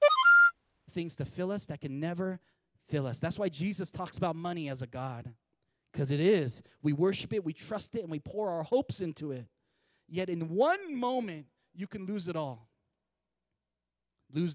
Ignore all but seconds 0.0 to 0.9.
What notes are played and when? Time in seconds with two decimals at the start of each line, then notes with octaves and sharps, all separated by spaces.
0.02 D5
0.09 D#6
0.17 C6
0.24 F6